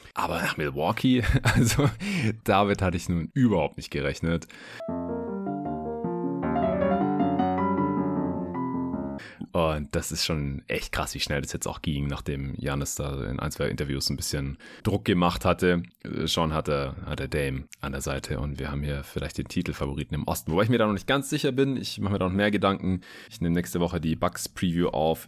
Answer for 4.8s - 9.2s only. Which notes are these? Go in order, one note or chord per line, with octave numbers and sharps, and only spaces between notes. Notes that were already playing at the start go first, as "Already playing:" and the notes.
Already playing: E5
F2
A#3
G3
D3 F5
D#2 F5
A#3
F3
C#3
D#2
F5
F#2 E5
D5
G3 C#5
F5
D3 F#5
F#2 F5
F#2 F#5
G3 B5
D3 B5
F#2
F2
F3
C3 B5
F2
C#2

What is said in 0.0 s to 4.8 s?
Aber nach Milwaukee, also damit hatte ich nun überhaupt nicht gerechnet.